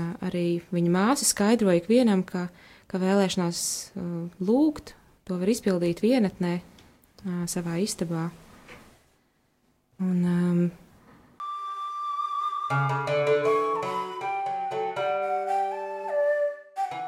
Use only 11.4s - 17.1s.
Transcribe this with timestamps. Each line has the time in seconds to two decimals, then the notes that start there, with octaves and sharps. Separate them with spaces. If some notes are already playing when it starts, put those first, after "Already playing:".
Already playing: D6
12.70 C#3
12.89 C#3
13.07 D3
13.27 D3
13.45 E3 C#6
13.76 A5
13.83 F#3 B5
14.21 G3 G5
14.46 F#3
14.71 F#3 A3
14.96 G3 F#5
15.21 F#5
15.47 G5
15.72 A5
16.09 D5
16.77 G5
16.85 F#5
16.91 E3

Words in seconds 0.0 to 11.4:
arī viņa māsa skaidroja ikvienam, ka, ka vēlēšanās lūgt to var izpildīt vienatnē savā istabā. Un, um,